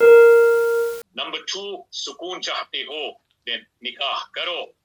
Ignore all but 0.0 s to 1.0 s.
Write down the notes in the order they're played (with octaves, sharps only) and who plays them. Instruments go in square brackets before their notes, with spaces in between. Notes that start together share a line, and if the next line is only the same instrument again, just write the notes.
[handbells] A#4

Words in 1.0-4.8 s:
Number two, sukoon chahte ho, then nikah karo.